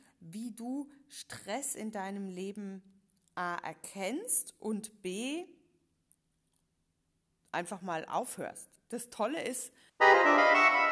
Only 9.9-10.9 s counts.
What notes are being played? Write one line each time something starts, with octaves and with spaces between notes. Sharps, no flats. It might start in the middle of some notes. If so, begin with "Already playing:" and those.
G4 G#4 B4 D#5 A#5 B5
F4 C5 D#5
D4 E5
D#5 F5 B5
E5 F#5 C#6 E6
B5